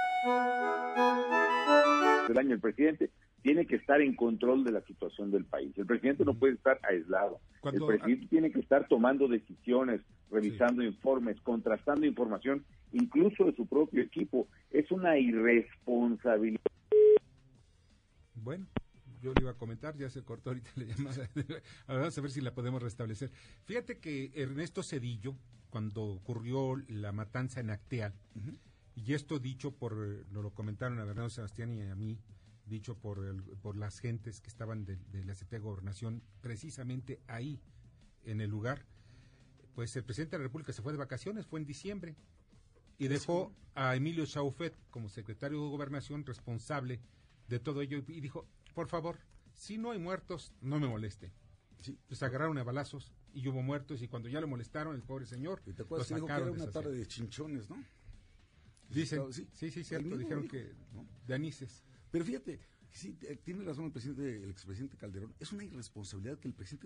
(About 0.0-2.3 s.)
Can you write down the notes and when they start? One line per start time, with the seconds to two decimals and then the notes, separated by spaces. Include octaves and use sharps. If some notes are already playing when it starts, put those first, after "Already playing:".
Already playing: F#5
0.25 B3
0.61 E4 G#4
0.96 B3 G#5
1.31 E4 G#4 A5
1.49 B5
1.66 D4 E6
1.83 D6
2.01 F#4 A4 F#6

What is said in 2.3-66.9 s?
del año. El presidente tiene que estar en control de la situación del país. El presidente no puede estar aislado. el presidente tiene que estar tomando decisiones, revisando informes, contrastando información, incluso de su propio equipo. Es una irresponsabilidad. Bueno, yo le iba a comentar, ya se cortó ahorita la llamada. Vamos a ver si la podemos restablecer. Fíjate que Ernesto Cedillo, cuando ocurrió la matanza en Acteal, y esto dicho por, lo, lo comentaron a Bernardo Sebastián y a mí, dicho por, por las gentes que estaban de, la Secretaría de Gobernación, precisamente ahí, en el lugar, pues el presidente de la República se fue de vacaciones, fue en diciembre, y dejó a Emilio Chaufet como secretario de Gobernación responsable de todo ello y dijo, por favor, si no hay muertos, no me moleste. Sí. Pues agarraron a balazos y hubo muertos y cuando ya lo molestaron, el pobre señor, ¿Y te lo sacaron que era una tarde de chinchones, ¿no? Dicen, sí, sí, sí, cierto, dijeron que de anises. Pero fíjate, sí, eh, tiene razón el presidente, el expresidente Calderón, es una irresponsabilidad que el presidente